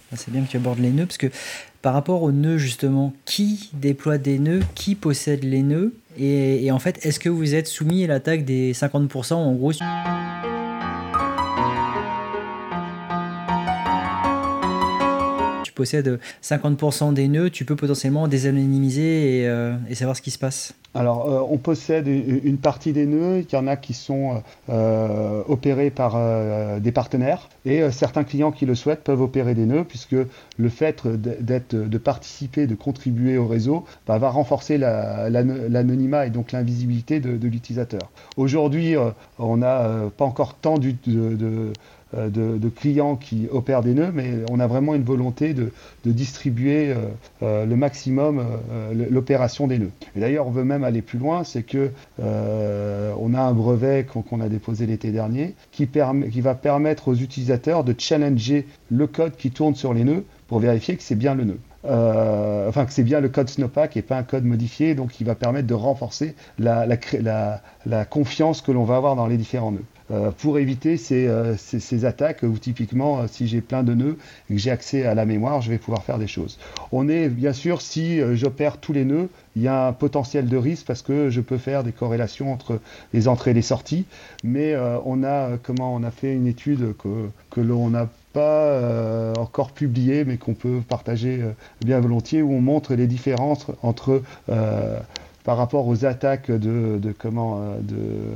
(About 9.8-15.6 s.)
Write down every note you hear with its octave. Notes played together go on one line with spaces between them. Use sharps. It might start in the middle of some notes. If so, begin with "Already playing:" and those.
Already playing: F3 G#5
F3
A#3
F2
D#6
C#4 C#6
B5
B2 A#5
A#5
G#3
G#3
F3
F3
F3 A#5
F#5
F#2 A#5
C#6
C#4 C#6
C#6
F#3 B5
B5
C#4 C#6
C#6
G#3 A#5